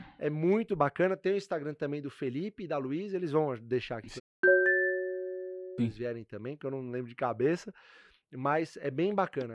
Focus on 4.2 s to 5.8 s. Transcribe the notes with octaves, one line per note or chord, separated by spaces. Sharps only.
F#4 C#5 G6
A6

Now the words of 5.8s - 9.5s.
quando eles vierem também, que eu não lembro de cabeça. Mas é bem bacana.